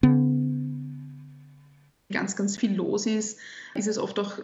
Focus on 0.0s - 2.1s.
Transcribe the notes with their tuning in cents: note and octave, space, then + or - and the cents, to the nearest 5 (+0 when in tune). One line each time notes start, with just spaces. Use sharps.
D3 -40 B3 +35